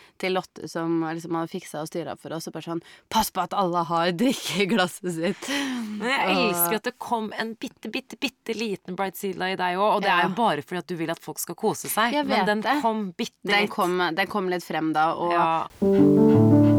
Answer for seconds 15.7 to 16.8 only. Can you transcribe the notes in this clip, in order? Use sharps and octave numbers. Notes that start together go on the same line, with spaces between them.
G3
D3
A3
A2
D4